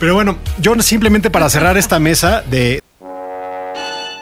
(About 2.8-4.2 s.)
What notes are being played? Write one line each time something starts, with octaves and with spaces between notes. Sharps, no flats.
F#2
A5 F#6